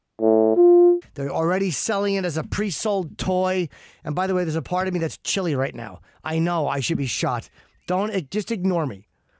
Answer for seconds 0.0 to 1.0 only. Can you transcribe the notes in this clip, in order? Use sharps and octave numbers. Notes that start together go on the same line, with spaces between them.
A2
F4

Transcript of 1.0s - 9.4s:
They're already selling it as a pre sold toy. And by the way, there's a part of me that's chilly right now. I know I should be shot. Don't just ignore me.